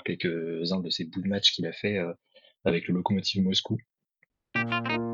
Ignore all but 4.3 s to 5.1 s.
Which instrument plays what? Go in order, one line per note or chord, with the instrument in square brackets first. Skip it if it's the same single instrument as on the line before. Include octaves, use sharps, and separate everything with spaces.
[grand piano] A#2 [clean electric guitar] G4
[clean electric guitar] F4
C4
[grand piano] A#3 [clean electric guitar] D#4
[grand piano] F4